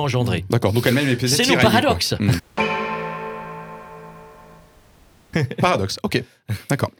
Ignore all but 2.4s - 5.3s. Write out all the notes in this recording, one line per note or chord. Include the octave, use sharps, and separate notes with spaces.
A1 A4 C5 D7 D#7 F#7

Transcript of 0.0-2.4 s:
engendrer. D'accord, donc elle-même est C'est le paradoxe.